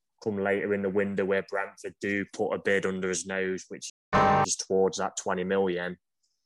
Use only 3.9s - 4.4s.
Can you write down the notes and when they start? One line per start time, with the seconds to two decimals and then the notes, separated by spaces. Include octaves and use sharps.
4.13 G2 D3 G#3 C4 D#4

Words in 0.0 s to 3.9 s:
come later in the window where Brentford do put a bid under his nose, which